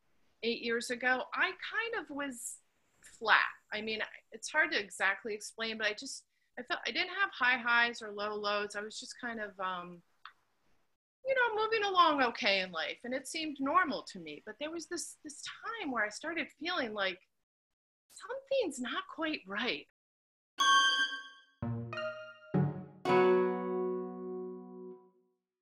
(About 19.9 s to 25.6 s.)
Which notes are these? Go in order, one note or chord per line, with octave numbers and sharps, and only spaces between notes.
C#6 G6 G#6
A#2
D#5 F6
G#2 D3 F#3 G#3
F#3 B3 F#4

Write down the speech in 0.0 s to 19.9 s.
eight years ago, I kind of was flat. I mean, it's hard to exactly explain, but I just, I felt I didn't have high highs or low lows. I was just kind of, um, you know, moving along okay in life, and it seemed normal to me. But there was this this time where I started feeling like something's not quite right.